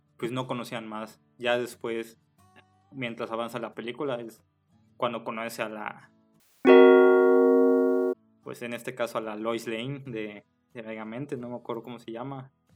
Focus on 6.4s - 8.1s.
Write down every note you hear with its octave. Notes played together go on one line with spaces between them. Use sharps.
C4 F#4 A#4 D#5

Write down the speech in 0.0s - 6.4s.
pues no conocían más. Ya después, mientras avanza la película, es cuando conoce a la,